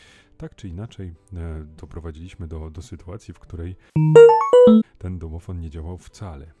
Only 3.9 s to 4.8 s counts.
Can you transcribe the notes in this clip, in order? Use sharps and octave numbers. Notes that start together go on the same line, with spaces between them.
D#3
A#4
A5
C#6
B4
A3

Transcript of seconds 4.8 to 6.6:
ten domofon nie działał wcale.